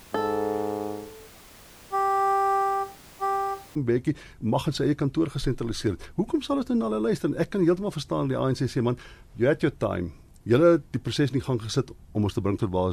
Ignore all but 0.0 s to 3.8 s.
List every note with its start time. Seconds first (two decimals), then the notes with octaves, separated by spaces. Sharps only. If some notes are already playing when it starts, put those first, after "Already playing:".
0.14 G#2 A4
1.92 G4
3.21 G4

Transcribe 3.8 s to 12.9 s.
Mbeki mag in sy eie kantoor gesentraliseer het. Hoekom sal ons nou na hulle luister? Ek kan heeltemal verstaan die ANC sê man, you had your time. Julle het die proses nie gang gesit om ons te bring tot waar